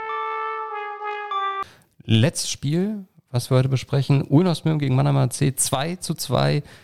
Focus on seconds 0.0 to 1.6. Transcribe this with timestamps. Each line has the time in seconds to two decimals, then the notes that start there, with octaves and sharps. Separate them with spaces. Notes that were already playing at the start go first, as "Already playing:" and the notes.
Already playing: A4
0.09 D6
0.70 G#4
1.00 G#4
1.31 G4 D6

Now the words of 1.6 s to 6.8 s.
Letztes Spiel, was wir heute besprechen, Ulnosmürm gegen Mannheim AC 2 zu 2.